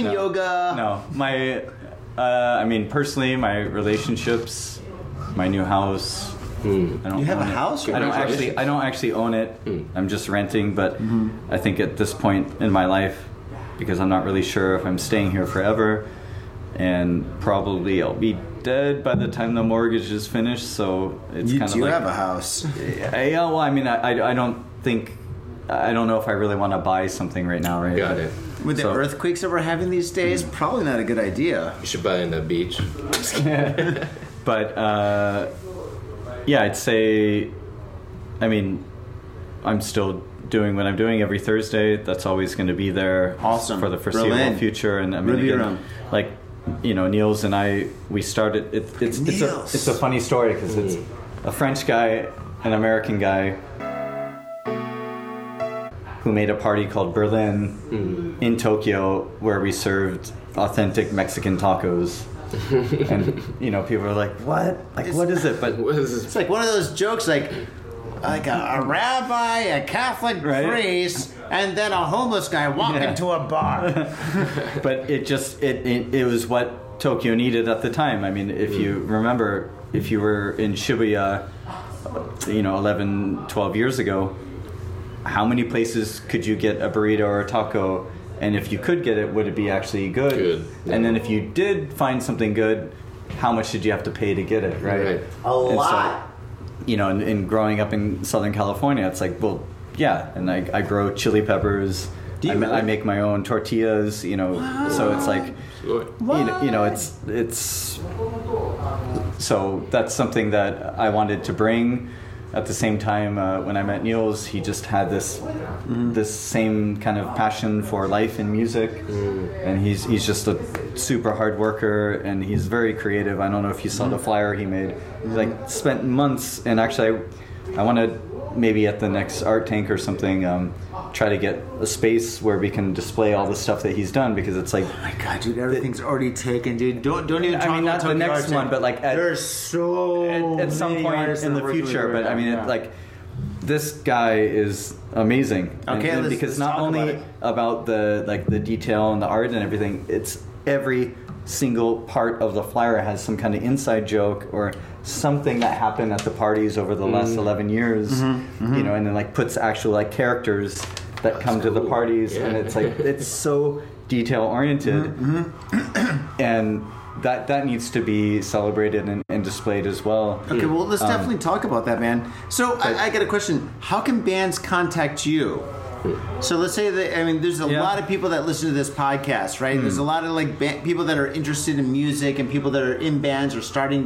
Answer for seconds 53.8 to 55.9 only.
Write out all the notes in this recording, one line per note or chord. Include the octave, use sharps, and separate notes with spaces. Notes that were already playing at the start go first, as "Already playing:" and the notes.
Already playing: C#2 C#3 B3 E5
B2 A3
E5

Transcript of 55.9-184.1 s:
who made a party called Berlin mm-hmm. in Tokyo, where we served authentic Mexican tacos. and you know, people are like, "What? Like, what is it?" But What is It's like one of those jokes, like like a, a rabbi, a Catholic Right. priest, and then a homeless guy walk Yeah. into a bar. but it just it, it it was what Tokyo needed at the time. I mean, if you mm. remember, if you were in Shibuya, you know, 11, 12 years ago, how many places could you get a burrito or a taco? And if you could get it, would it be actually good? Good. And then if you did find something good, how much did you have to pay to get it? Right. Right. A And so, lot. you know, and, and growing up in Southern California, it's like, well, yeah, and I, I grow chili peppers. Do you I, really? I make my own tortillas, you know, so it's like, Good. you know, you know, it's it's. So that's something that I wanted to bring. At the same time, uh, when I met Niels, he just had this this same kind of passion for life and music, and he's he's just a super hard worker and he's very creative. I don't know if you saw the flyer he made. He like spent months, and actually, I, I want to maybe at the next art tank or something um, try to get a space where we can display all the stuff that he's done because it's like Oh my god, dude, everything's already taken, dude. Don't don't even. Try. I mean, not the next one, but, like, at- there's so at, at some many point in the are working with future. But I mean, now. it, like this guy is amazing. And- Okay, and let's- because let's not only about about the like the detail and the art and everything, it's every single part of the flyer has some kind of inside joke or something that happened at the parties over the Mm. last 11 years Mm-hmm, you know and then like puts actual like characters that come to the cool. parties and it's like it's so detail oriented Mm-hmm, and that that needs to be celebrated and, and displayed as well Okay, well, Um, let's definitely talk about that, man. So, I, I got a question. How can bands contact you? So let's say that I mean, there's a Yeah. lot of people that listen to this podcast, right? There's hmm. a lot of like ba- people that are interested in music and people that are in bands or starting